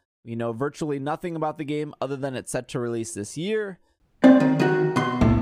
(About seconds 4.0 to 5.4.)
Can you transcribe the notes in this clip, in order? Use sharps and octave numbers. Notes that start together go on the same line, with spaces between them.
C4 D5
D#3
D#3 F#4
B2 C6
A2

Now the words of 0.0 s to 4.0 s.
We know virtually nothing about the game other than it's set to release this year,